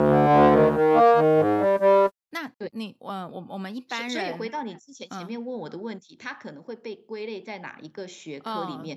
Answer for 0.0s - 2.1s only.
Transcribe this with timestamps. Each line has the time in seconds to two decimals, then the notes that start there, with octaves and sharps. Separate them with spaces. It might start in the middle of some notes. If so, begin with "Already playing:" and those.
Already playing: D2
0.08 D3
0.30 D2
0.51 D#3
0.73 D#3
0.94 A#3
1.15 D#3
1.37 G#2
1.59 G3
1.80 G3